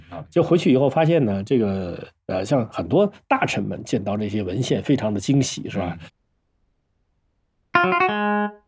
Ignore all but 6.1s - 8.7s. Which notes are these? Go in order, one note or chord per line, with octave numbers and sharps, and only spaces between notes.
F4
F#3
F4
F#4
G#3